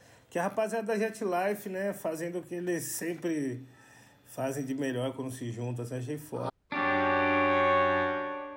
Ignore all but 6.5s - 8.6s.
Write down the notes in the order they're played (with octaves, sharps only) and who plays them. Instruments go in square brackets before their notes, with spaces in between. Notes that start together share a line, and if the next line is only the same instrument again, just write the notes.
[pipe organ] F#2 [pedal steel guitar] D4 G4 [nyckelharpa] C#5